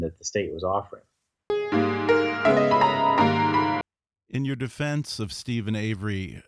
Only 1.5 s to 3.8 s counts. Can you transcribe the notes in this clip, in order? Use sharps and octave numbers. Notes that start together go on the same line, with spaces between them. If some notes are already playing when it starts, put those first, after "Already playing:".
Already playing: G#4
G#2 G3 A#3
A#4
C#3 G#3 B3 E5
D#5
B5
A#5
G#2 D#3 G3 A#3 A#5
B5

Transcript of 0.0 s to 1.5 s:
that the state was offering.